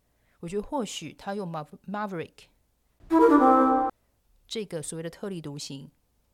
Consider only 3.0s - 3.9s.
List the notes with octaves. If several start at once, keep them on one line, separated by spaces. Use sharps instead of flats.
E4
A#4
D4
C4